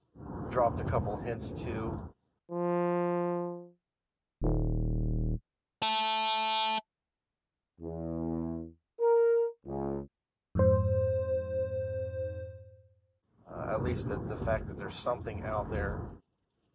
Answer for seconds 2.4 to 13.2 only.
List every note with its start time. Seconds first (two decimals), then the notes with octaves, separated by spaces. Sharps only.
2.51 F3
4.42 D#1
5.82 E5 A5
7.80 E2
8.99 A#4
9.65 C#2
10.55 F2 G#2 C5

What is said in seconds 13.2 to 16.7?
Uh, at least the, the fact that there's something out there